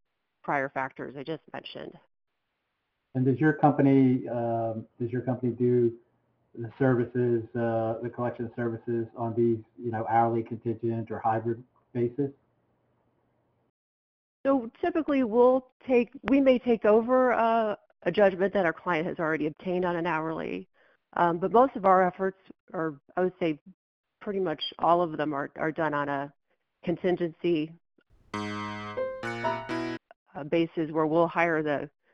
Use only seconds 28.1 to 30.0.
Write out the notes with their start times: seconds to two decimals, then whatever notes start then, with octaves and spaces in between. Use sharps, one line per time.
28.34 G#2
28.97 C5
29.23 A#2 F#6 C#7
29.43 E5 A#5 B5
29.69 B2 E4